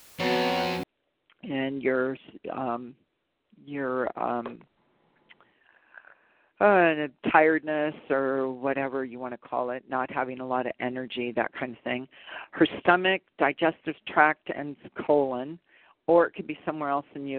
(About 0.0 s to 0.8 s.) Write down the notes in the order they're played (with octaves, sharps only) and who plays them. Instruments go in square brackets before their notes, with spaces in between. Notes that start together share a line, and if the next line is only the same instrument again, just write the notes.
[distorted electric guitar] F2 [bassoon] F#3 [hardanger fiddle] B3 F#4